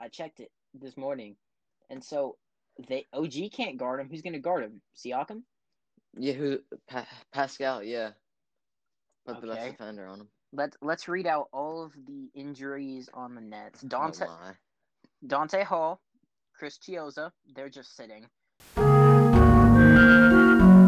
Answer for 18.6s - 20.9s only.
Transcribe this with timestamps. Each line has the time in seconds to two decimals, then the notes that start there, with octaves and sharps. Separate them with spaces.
18.77 C#3 G#3 A#3 G4 G#4
19.33 G#1 D2 A#2 A#3 F#4
19.74 D#3 C5
19.96 B3 F6
20.30 E4 F#4
20.59 F#3 C4 E4 F#4